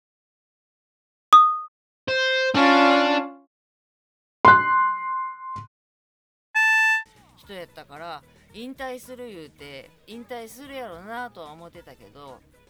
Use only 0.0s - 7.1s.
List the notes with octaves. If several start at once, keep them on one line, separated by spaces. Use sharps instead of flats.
D#6
C5
C#4 D4 F4
C6 F#6
A5